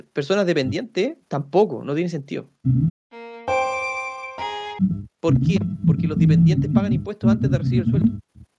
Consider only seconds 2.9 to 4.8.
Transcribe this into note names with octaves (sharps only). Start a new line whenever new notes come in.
A#3
C5 G5 D6 D7
G#4 A#5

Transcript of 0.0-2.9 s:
personas dependientes, tampoco, no tiene sentido.